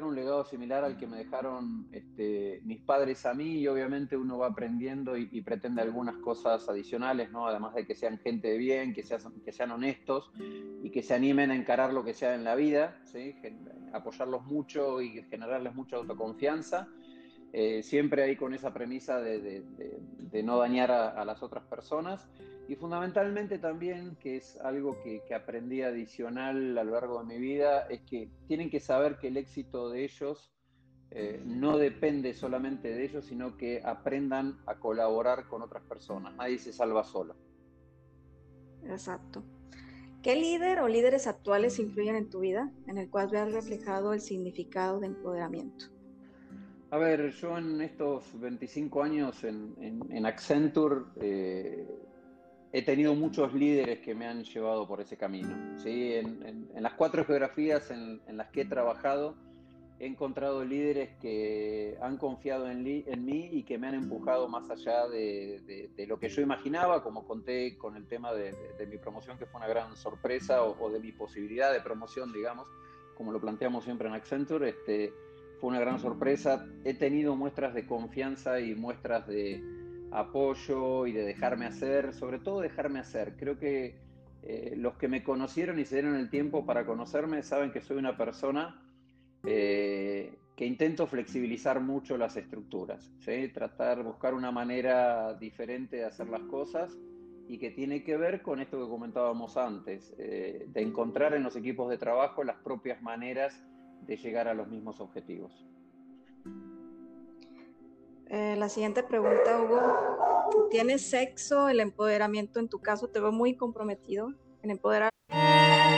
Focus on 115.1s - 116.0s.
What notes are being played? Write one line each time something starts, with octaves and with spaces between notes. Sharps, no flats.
D#3 D4 A#5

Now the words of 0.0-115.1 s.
un legado similar al que me dejaron este, mis padres a mí y obviamente uno va aprendiendo y, pretende algunas cosas adicionales, ¿no? Además de que sean gente de bien, que, sean, que sean honestos y que se animen a encarar lo que sea en la vida, ¿sí? apoyarlos mucho y generarles mucha autoconfianza eh, siempre ahí con esa premisa de, no dañar a, las otras personas y fundamentalmente también, que es algo que, aprendí adicional a lo largo de mi vida, es que tienen que saber que el éxito de ellos eh, no depende solamente de ellos, sino que aprendan a colaborar con otras personas. Nadie se salva solo. Exacto. ¿Qué líder o líderes actuales influyen en tu vida en el cual veas reflejado el significado de empoderamiento? A ver, yo en estos 25 años en, Accenture eh, he tenido muchos líderes que me han llevado por ese camino. ¿sí? En, las cuatro geografías en, las que he trabajado, he encontrado líderes que han confiado en, mí y que me han empujado más allá de, lo que yo imaginaba, como conté con el tema de, mi promoción, que fue una gran sorpresa, o, o, de mi posibilidad de promoción, digamos, como lo planteamos siempre en Accenture. Este, fue una gran sorpresa. He tenido muestras de confianza y muestras de apoyo y de dejarme hacer, sobre todo dejarme hacer. Creo que eh, los que me conocieron y se dieron el tiempo para conocerme saben que soy una persona eh, que intento flexibilizar mucho las estructuras, tratar, buscar una manera diferente de hacer las cosas y que tiene que ver con esto que comentábamos antes, eh, de encontrar en los equipos de trabajo las propias maneras de llegar a los mismos objetivos. Eh, la siguiente pregunta, Hugo. ¿Tienes sexo, el empoderamiento en tu caso? Te veo muy comprometido en empoderar